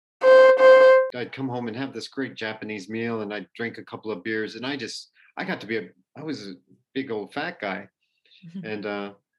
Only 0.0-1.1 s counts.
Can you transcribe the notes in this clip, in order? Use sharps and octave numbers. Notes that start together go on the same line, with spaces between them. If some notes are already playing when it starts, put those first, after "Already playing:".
C5
C5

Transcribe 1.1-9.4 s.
I'd come home and have this great Japanese meal, and I'd drink a couple of beers, and I just. I got to be a. I was a big old fat guy, and uh,